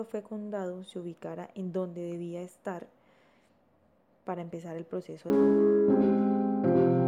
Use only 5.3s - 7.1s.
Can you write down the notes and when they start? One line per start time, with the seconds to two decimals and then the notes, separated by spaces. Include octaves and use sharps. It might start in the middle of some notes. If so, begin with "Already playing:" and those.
Already playing: G#3 C#4 E4 G#4
5.88 G#3 C4 G4
6.64 C3 F3 C4 G4